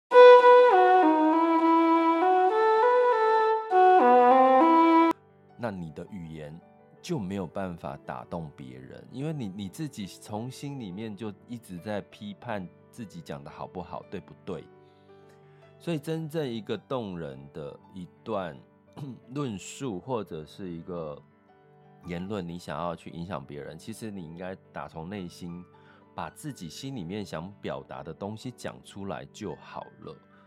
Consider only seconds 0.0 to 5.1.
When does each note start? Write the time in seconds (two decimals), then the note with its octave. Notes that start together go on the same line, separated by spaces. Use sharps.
0.13 B4
0.42 B4
0.73 F#4
1.03 D#4
1.33 E4
1.62 E4
2.22 F#4
2.52 A4
2.82 B4
3.12 A4
3.72 F#4
4.02 B3
4.31 C4
4.60 E4